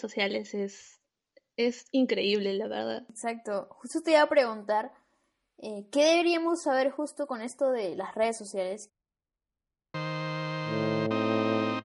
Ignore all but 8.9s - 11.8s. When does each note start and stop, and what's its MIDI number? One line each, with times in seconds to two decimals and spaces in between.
9.94 11.06 51
9.94 11.06 72
10.68 11.76 45
11.11 11.79 60
11.11 11.79 63